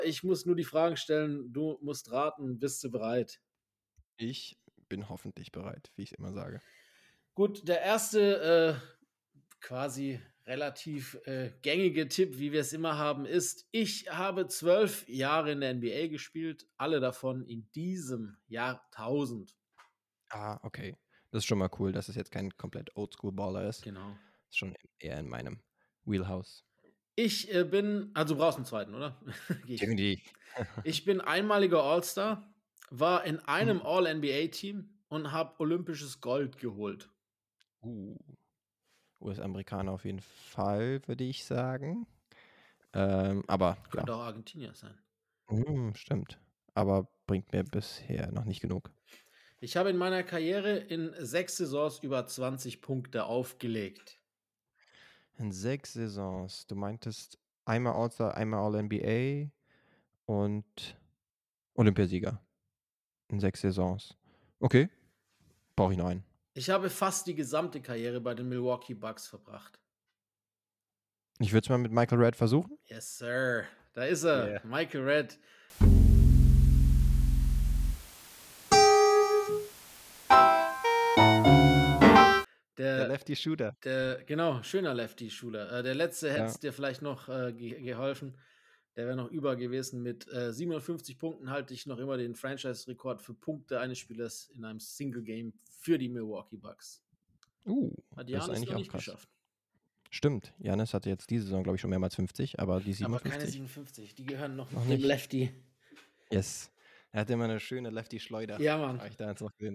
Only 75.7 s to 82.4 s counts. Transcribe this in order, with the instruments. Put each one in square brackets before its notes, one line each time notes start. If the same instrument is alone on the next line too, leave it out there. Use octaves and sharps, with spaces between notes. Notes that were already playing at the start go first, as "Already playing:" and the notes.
[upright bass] F1 C2
[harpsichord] G4 [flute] G#4
[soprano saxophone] E4 [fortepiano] G5 C6 E6
[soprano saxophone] A#4
[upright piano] A2 A5 A#5 [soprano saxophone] F#5
[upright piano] D2 C#3 F5 [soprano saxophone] F#5
[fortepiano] G2 A3 A#3 [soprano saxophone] E5
[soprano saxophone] G4 [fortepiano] G5 [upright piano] C6 E6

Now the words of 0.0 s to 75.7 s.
Ich muss nur die Fragen stellen. Du musst raten. Bist du bereit? ich bin hoffentlich bereit, wie ich immer sage. Gut, der erste äh, quasi relativ äh, gängige Tipp, wie wir es immer haben, ist, ich habe zwölf Jahre in der NBA gespielt, alle davon in diesem Jahrtausend. Ah, okay. Das ist schon mal cool, dass es jetzt kein komplett Oldschool-Baller ist. Genau. Ist schon eher in meinem Wheelhouse. Ich äh, bin, also du brauchst einen zweiten, oder? Ich. Ich bin einmaliger All-Star, war in einem All-NBA-Team und habe olympisches Gold geholt. Uh. US-Amerikaner auf jeden Fall, würde ich sagen. Ähm, aber, Könnte ja. auch Argentinier sein. Hm, stimmt. Aber bringt mir bisher noch nicht genug. Ich habe in meiner Karriere in sechs Saisons über 20 Punkte aufgelegt. In sechs Saisons. Du meintest einmal All-Star, einmal All-NBA und Olympiasieger. In sechs Saisons. Okay. Brauche ich noch einen. Ich habe fast die gesamte Karriere bei den Milwaukee Bucks verbracht. Ich würde es mal mit Michael Red versuchen. Yes, sir. Da ist er. Yeah. Michael Red.